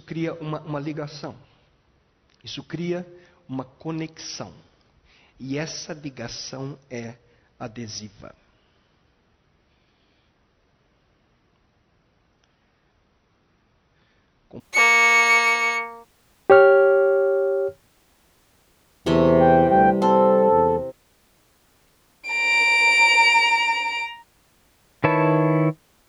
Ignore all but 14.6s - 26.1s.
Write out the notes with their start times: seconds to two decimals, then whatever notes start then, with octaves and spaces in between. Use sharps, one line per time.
14.73 A#3 C#7
16.50 G4 C#5 F6
19.06 E2 C3 E3 A3
19.40 G5
19.71 D2 G3 G5
20.02 C4 A4
20.52 E2
22.30 A#5 D7
25.04 D#3 E4 B4 C#5 A5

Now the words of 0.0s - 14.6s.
cria uma, uma ligação. Isso cria uma conexão. E essa ligação é adesiva. Com